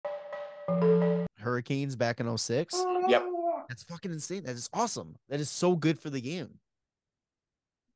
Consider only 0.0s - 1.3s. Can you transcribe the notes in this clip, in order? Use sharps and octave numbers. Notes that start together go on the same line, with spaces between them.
D5
D5
F3
A4
D5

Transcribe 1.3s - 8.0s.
Hurricanes back in 06. Yep. That's fucking insane. That is awesome. That is so good for the game.